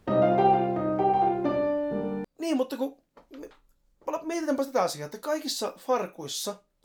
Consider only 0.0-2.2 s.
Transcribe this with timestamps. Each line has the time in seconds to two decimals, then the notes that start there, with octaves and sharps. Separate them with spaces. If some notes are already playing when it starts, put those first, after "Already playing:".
0.07 C3 G3 C4 D#4 D#5
0.22 F4 F5
0.38 G4 G5
0.53 F4 F5
0.76 D#4 D#5
0.99 G4 G5
1.14 G5
1.22 F4 F5
1.44 D4 D5
1.91 D3 G3 A#3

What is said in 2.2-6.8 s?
niin, mutta kun mietitäänpä tätä asiaa, että kaikissa farkuissa